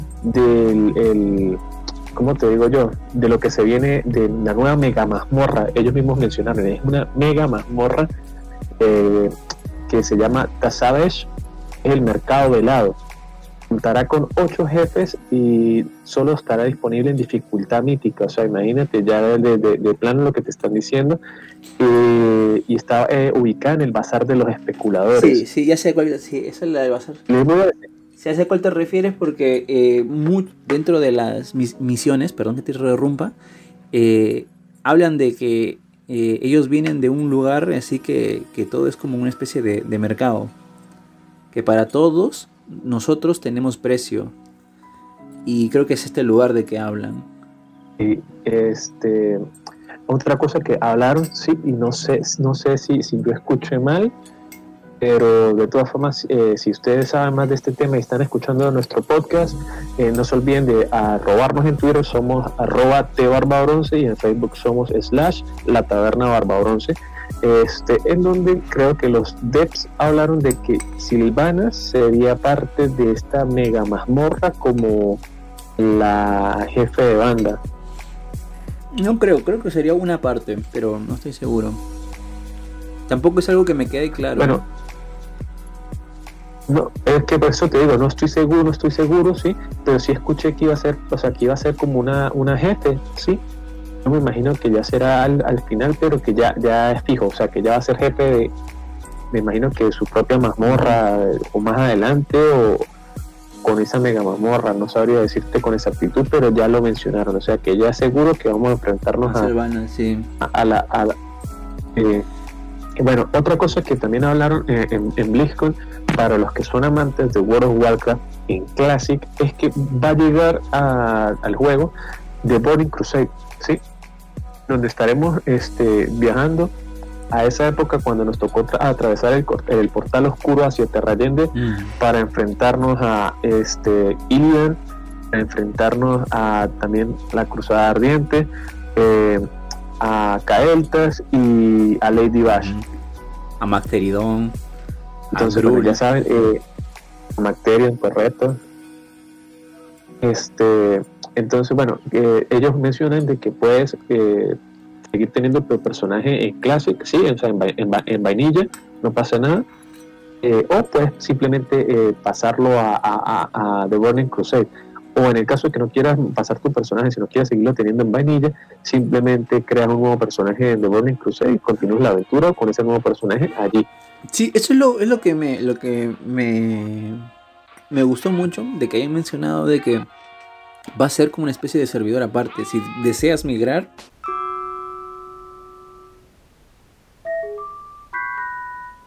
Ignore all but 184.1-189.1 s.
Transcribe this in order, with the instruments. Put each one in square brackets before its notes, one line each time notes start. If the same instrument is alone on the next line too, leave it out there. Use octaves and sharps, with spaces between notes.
[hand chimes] F#4 D6 E6
[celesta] E5 A#6
G#4
D6
B5 C#6 F#6 G6 B6 C7
B5 F#6 A#6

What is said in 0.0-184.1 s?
del, el, ¿cómo te digo yo? De lo que se viene de la nueva mega mazmorra, ellos mismos mencionaron, es una mega mazmorra eh, que se llama Tazavesh, el mercado velado contará con ocho jefes y solo estará disponible en dificultad mítica. O sea, imagínate ya de, de, plano lo que te están diciendo. Eh, y está eh, ubicada en el bazar de los especuladores. Sí, sí, ya sé cuál. Sí, esa es la del bazar. Sí, ya sé a cuál te refieres porque eh, dentro de las misiones, perdón que te interrumpa, hablan de que ellos vienen de un lugar así que, que todo es como una especie de, de mercado. Que para todos nosotros tenemos precio. Y creo que es este lugar de que hablan. Y este, otra cosa que hablaron, sí, y no sé, no sé si, si yo escuché mal, pero de todas formas, eh, si ustedes saben más de este tema y están escuchando nuestro podcast, eh, no se olviden de arrobarnos en Twitter, somos arroba bronce y en Facebook somos slash la taberna barbabronce este, en donde creo que los devs hablaron de que Silvana sería parte de esta mega mazmorra como la jefe de banda. No creo, creo que sería una parte, pero no estoy seguro. Tampoco es algo que me quede claro. Bueno, no, es que por eso te digo, no estoy seguro, no estoy seguro, sí, pero sí escuché que iba a ser, o sea, que iba a ser como una, una jefe, sí, yo me imagino que ya será al, final, pero que ya, ya es fijo, o sea, que ya va a ser jefe de, me imagino que su propia mazmorra o más adelante o con esa mega mazmorra, no sabría decirte con exactitud, pero ya lo mencionaron, o sea que ya seguro que vamos a enfrentarnos a, a, la... A eh, bueno, otra cosa que también hablaron eh, en, en BlizzCon, para los que son amantes de World of Warcraft en Classic, es que va a llegar al juego de Burning Crusade, ¿sí? Donde estaremos este, viajando a esa época cuando nos tocó atravesar el, el, portal oscuro hacia Terrayende mm. para enfrentarnos a este Ilian, a enfrentarnos a también la Cruzada Ardiente, eh, a Caeltas y a Lady Bash. Mm. A Macteridon. Entonces, ya saben, eh, Macterion, correcto. Este, entonces, bueno, eh, ellos mencionan de que puedes eh, seguir teniendo tu personaje en Classic, sí, o sea, en, vainilla, no pasa nada. Eh, o puedes simplemente pasarlo a, The Burning Crusade. O en el caso de que no quieras pasar tu personaje, si no quieres seguirlo teniendo en vainilla, simplemente creas un nuevo personaje en The Burning Crusade y continúas la aventura con ese nuevo personaje allí. Sí, eso es lo, es lo que me, lo que me, me gustó mucho de que hayan mencionado de que va a ser como una especie de servidor aparte. Si deseas migrar,